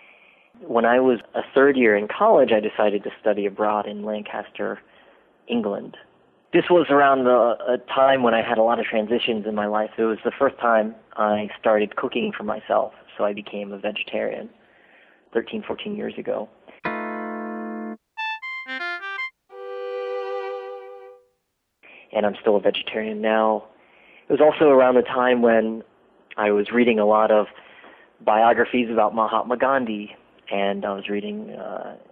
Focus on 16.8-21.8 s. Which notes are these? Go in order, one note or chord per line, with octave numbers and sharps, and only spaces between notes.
A3 D#4 F4 B4
A5
C6
C4
F4
G4
C6
G4 B4